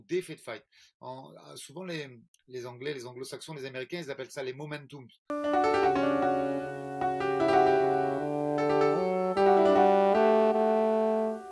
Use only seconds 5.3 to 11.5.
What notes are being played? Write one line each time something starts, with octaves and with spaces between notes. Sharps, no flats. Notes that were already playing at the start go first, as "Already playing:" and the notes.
Already playing: D4
D4
F#4
A4
G4
C#3 F#4
C#4
D4
C#3 F#4
C#3
F#4
G4
E4
G4
F#4
G4
C#3
D3
A4
G4
A4
F#3
G3 G4
F#4
E4
D4
G3 F#4
A3 G4
A3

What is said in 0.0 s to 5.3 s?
des fit fight. En, souvent, les, les Anglais, les Anglo-Saxons, les Américains, ils appellent ça les momentums.